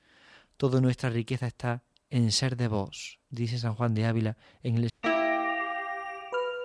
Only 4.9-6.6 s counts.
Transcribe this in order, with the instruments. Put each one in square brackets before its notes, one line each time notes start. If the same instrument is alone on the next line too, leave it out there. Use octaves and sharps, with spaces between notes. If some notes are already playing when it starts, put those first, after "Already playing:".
[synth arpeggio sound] A#3 E4 [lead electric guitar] G4 [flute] F5 [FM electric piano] A#6
[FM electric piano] B4 F6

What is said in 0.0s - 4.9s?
Toda nuestra riqueza está en ser de vos, dice San Juan de Ávila en el